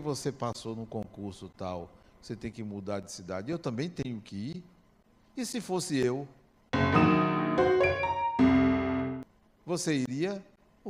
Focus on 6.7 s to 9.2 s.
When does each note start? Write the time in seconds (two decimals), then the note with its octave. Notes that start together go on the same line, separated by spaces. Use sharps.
6.73 F#1
6.92 A#1 D#3 F#3 D#6 E7
7.58 F#4 C5
7.80 C#5 D7
8.03 A#5
8.39 C2 F2